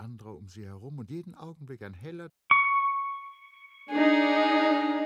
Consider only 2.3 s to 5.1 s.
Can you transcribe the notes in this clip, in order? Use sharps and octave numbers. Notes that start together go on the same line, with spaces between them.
C#6
D4 D#4 G#4